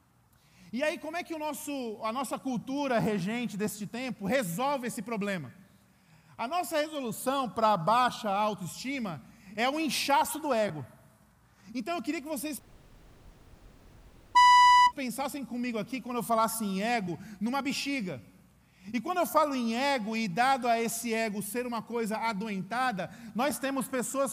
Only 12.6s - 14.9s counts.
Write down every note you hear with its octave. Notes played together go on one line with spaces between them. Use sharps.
B5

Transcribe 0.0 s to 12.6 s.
E aí, como é que o nosso, a nossa cultura regente deste tempo resolve esse problema? A nossa resolução para baixa autoestima é o inchaço do ego. Então eu queria que vocês